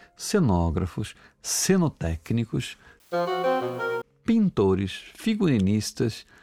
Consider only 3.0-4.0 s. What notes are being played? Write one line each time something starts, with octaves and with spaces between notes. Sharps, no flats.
F3
F#4
C4
B2
A#4